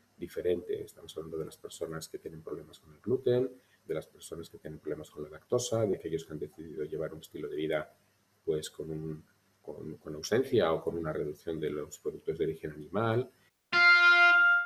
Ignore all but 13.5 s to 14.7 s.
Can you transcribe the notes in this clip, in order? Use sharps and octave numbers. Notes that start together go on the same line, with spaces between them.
F4 F5